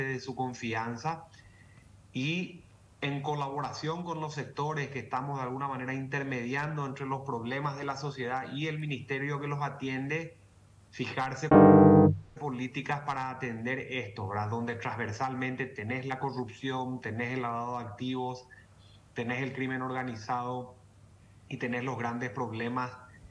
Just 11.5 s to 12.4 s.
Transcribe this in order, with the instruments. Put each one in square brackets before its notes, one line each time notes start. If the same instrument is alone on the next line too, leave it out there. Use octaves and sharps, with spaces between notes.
[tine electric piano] G2 D3 D#3